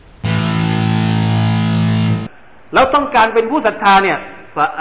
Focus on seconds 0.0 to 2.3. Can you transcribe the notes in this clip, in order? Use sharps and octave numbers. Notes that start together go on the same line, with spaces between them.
A2 E3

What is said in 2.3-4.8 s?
แล้วต้องการเป็นผู้ศรัทธาเนี่ยฟะ